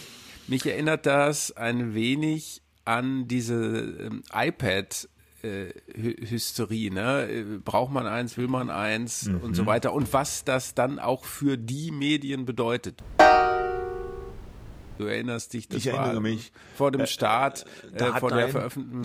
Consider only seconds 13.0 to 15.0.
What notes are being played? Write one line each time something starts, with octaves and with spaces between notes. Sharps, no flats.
F#4 G4 A#4 D#5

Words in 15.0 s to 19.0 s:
Du erinnerst dich, das ich war mich. vor dem äh, Start, äh, äh, vor dein, der Veröffentlichung.